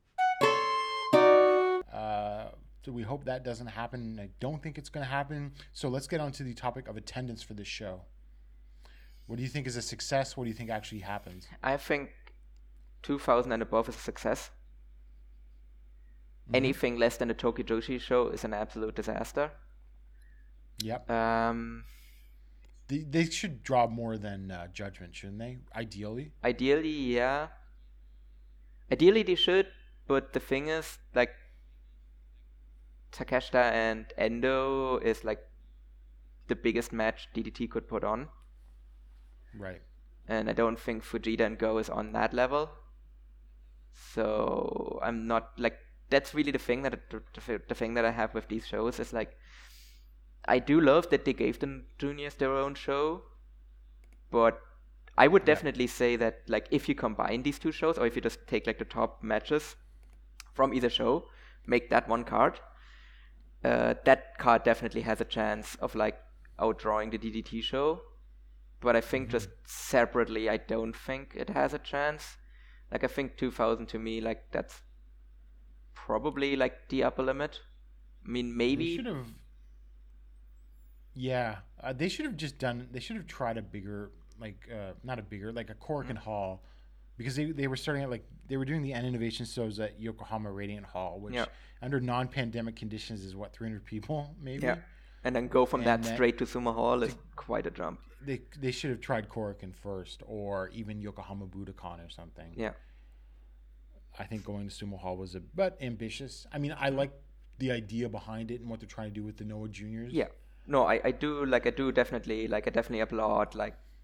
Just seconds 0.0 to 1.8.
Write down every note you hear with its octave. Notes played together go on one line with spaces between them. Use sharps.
F#5
A4 C#5 C6
D#4 F#4 D5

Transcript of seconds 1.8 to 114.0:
Uh, so we hope that doesn't happen. I don't think it's going to happen. So let's get on to the topic of attendance for this show. What do you think is a success? What do you think actually happens? I think 2000 and above is a success. Anything less than a Tokyo Joshi show is an absolute disaster. Yep. Um, They, they should draw more than uh, Judgment, shouldn't they? Ideally. ideally, yeah. Ideally, they should, but the thing is, like, Takeshita and Endo is like the biggest match DDT could put on. Right. and I don't think Fujita and Go is on that level. So I'm not like that's really the thing that the, the, thing that I have with these shows is like I do love that they gave the juniors their own show, but I would definitely say that like if you combine these two shows or if you just take like the top matches from either show, make that one card, uh, that card definitely has a chance of like outdrawing the DDT show. But I think just separately, I don't think it has a chance. Like I think 2000 to me, like that's probably like the upper limit. I mean, They maybe should have. Yeah, uh, they should have just done. They should have tried a bigger, like uh, not a bigger, like a Cork Mm-hmm. and Hall, because they, they were starting at like they were doing the N innovation shows at Yokohama Radiant Hall, which Yeah. under non-pandemic conditions is what 300 people maybe. Yeah. and then go from that And that- straight to Sumo Hall is quite a jump. They they should have tried Korakuen first, or even Yokohama Budokan or something. Yeah. I think going to Sumo Hall was a but ambitious. I mean, I like the idea behind it and what they're trying to do with the Noah Juniors. Yeah. No, I, I do like I do definitely like I definitely applaud like